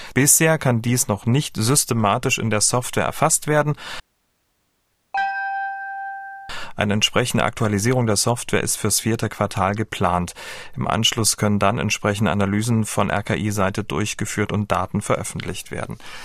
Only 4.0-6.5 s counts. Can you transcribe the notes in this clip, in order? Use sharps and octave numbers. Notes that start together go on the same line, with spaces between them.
G5 G6